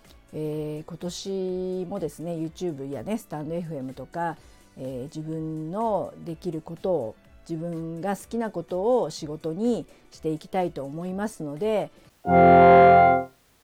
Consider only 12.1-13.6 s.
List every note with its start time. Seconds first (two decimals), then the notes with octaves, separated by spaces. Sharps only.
12.27 F2 C3 F5